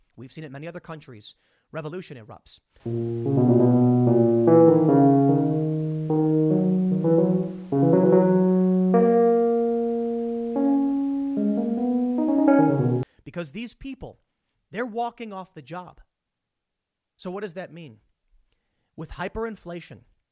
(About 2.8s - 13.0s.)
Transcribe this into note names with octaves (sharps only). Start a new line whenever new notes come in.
A#2
C#3
B2
A#2
B2
A#2
E3
D#3
C#3
D#3
D#3
F#3
D#3
E3
F#3
C#3
E3
F#3
E3
F#3
A#3
C#4
G#3
A#3
B3
D#4
C#4
D#4
C#4
D#3
C#3
B2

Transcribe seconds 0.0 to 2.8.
we've seen it in many other countries, revolution erupts